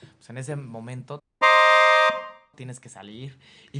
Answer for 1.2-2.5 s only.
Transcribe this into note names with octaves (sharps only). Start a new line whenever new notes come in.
C5 D#5 A#5 C6 D6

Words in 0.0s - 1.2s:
pues en ese momento